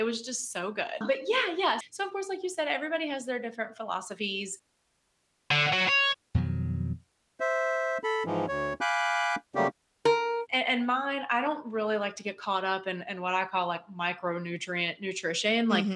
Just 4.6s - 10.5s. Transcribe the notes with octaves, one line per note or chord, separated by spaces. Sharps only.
D3
F#3
C#5
F2 B2 D#3 F#3
C5 E5
A4 B5
G#2 E3 F3
D2 C#5
F5 G#5 B5 D6 F#6 G6
C#3 F#3 G3 A3 A#3 G4
A#4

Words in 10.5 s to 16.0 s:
And, and mine, I don't really like to get caught up in, in what I call like micronutrient nutrition, like mm-hmm.